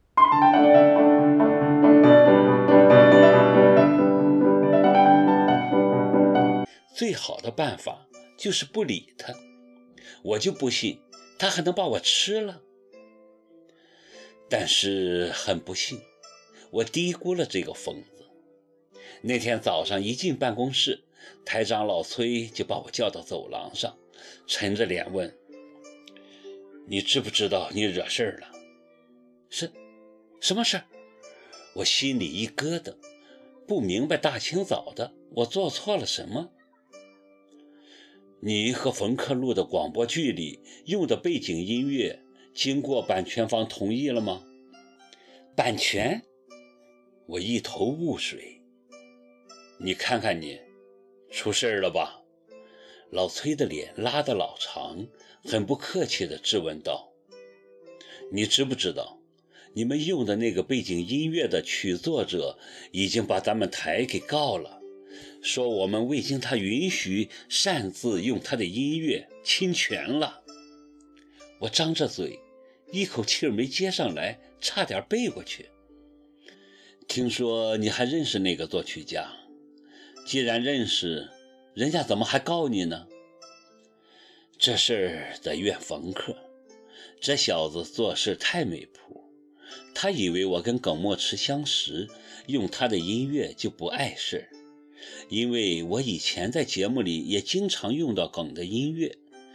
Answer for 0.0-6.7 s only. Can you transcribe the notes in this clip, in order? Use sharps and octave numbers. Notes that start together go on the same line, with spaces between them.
C6
B5
D3 A5
G5
A3 D4 F#5
D5
D3 E5
A3 D4
D3
A3 D4
D3
A3 D4
B2 D5
G3 B3 D4
B2
G3 B3 D4
B2 D5
D5
G3 B3 D4 D5
E5
B2
G3 B3 D4
D3 E5
G3 B3
D3
G3 B3
D3 D5
E5
G3 B3 F#5
G5
D3 G5
G3 B3 A5
B2 F#5
G3 B3 D4
B2
G3 B3 D4
B2 F#5